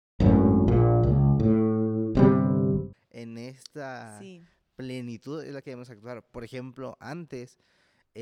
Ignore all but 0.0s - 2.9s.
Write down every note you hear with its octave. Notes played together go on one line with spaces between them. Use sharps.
G#1 F#2 A2
A#1 A#2
C#2
A2
G1 C3 G3